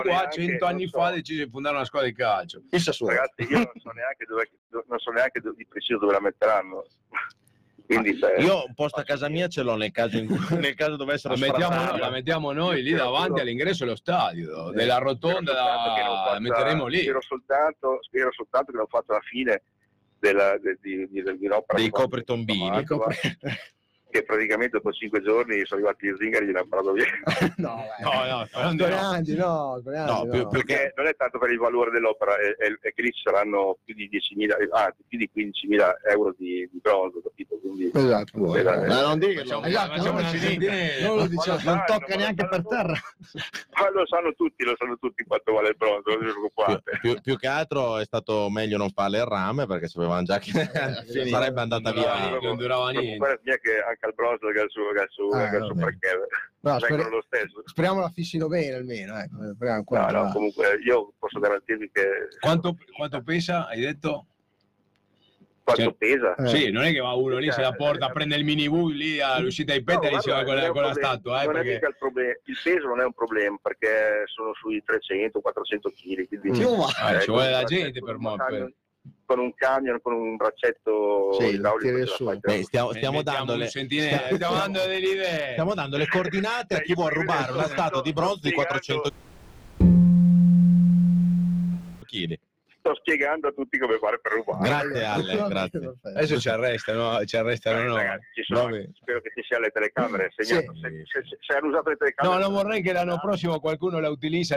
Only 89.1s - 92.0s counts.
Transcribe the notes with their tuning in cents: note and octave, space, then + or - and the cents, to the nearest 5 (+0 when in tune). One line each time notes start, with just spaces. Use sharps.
F3 +10